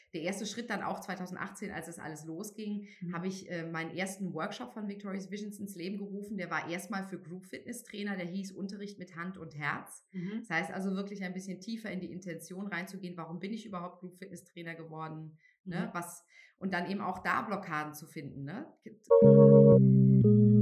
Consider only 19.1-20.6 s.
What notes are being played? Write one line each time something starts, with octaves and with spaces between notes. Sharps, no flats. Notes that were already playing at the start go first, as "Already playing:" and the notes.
Already playing: A#4 C#5
C#3 G#3
C3 G3
A#2 G#3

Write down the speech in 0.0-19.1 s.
der erste Schritt dann auch 2018, als es alles losging, mhm. habe ich äh, meinen ersten Workshop von Victorious Visions ins Leben gerufen. Der war erstmal für Group Fitness Trainer, der hieß Unterricht mit Hand und Herz. Mhm. Das heißt also wirklich ein bisschen tiefer in die Intention reinzugehen, warum bin ich überhaupt Group Fitness Trainer geworden? Ne, mhm. was, und dann eben auch da Blockaden zu finden. Ne?